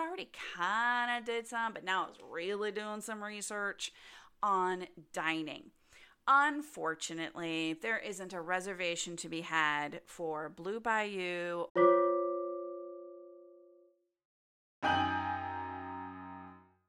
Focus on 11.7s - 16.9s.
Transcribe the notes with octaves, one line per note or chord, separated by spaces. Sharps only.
F4 C5 C#5 D6 B6
F#2 D#4 G5 G#5 G6 F#7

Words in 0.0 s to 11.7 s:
already kind of did some, but now I was really doing some research on dining. Unfortunately, there isn't a reservation to be had for Blue Bayou